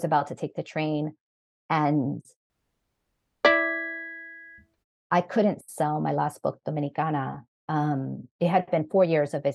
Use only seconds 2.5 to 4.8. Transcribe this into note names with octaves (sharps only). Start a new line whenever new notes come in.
E4 D5 G#6 B6